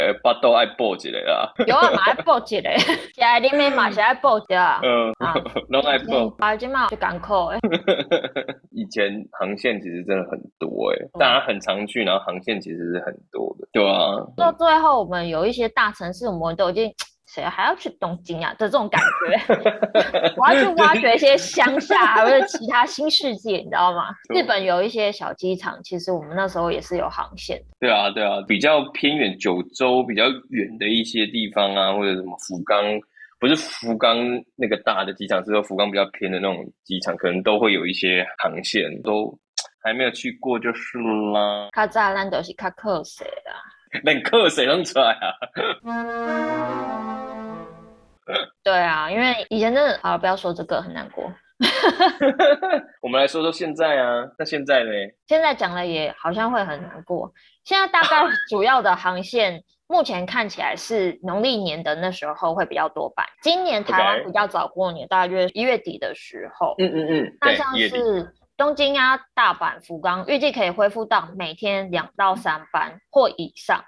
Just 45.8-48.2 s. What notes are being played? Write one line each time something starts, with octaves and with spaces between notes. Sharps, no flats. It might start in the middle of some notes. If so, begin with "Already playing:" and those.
A#3
A#3
D#4
B2
C4
A3
C4
A3
E3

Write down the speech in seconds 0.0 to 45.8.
巴肚爱补一下啦。有啊，嘛爱补一下，现在里面嘛是爱补的。嗯，拢爱补。啊，今嘛就港口哎。以前航线其实真的很多哎，大家很常去，然后航线其实是很多的。对啊。到最后，我们有一些大城市，我们都已经。谁还要去东京啊的这种感觉。我要去挖掘一些乡下 或者其他新世界，你知道吗？日本有一些小机场，其实我们那时候也是有航线。对啊，对啊，比较偏远九州比较远的一些地方啊，或者什么福冈。不是福冈那个大的机场，是说福冈比较偏的那种机场，可能都会有一些航线，都还没有去过就是啦。卡扎兰都是卡克谁的？连克谁弄出来啊？